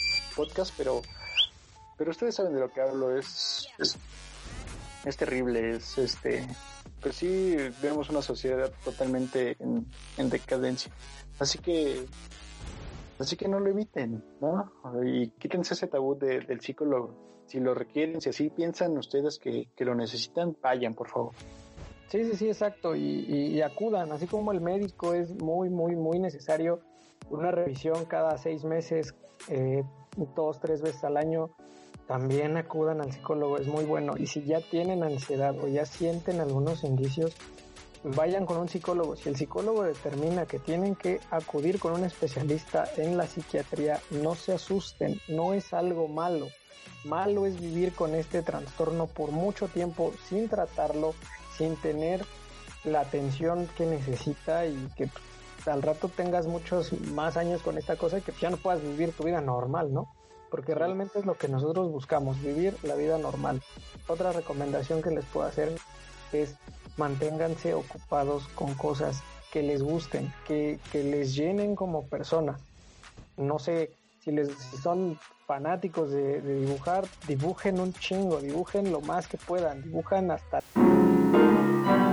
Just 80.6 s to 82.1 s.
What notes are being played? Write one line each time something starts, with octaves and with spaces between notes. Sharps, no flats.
F2 G#2 C#3 F3 F#3
G#3 A3 D#4 F4 G#4 A#4
C#2
B1 G3 B5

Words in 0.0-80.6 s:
podcast, pero, pero ustedes saben de lo que hablo, es, es, es terrible, es este, pues sí vemos una sociedad totalmente en, decadencia. Así que, así que no lo eviten, ¿no? Y quítense ese tabú del psicólogo. Si lo requieren, si así piensan ustedes que, lo necesitan, vayan, por favor. Sí, sí, sí, exacto. Y, acudan, así como el médico es muy, muy, muy necesario. Una revisión cada seis meses, eh, dos, tres veces al año también acudan al psicólogo, es muy bueno. Y si ya tienen ansiedad o ya sienten algunos indicios, vayan con un psicólogo. Si el psicólogo determina que tienen que acudir con un especialista en la psiquiatría, no se asusten, no es algo malo. Malo es vivir con este trastorno por mucho tiempo sin tratarlo, sin tener la atención que necesita y que al rato tengas muchos más años con esta cosa y que ya no puedas vivir tu vida normal, ¿no? porque realmente es lo que nosotros buscamos, vivir la vida normal. Otra recomendación que les puedo hacer es manténganse ocupados con cosas que les gusten, que, les llenen como persona. No sé, si, les, son fanáticos de, de, dibujar, dibujen un chingo, dibujen lo más que puedan, dibujan hasta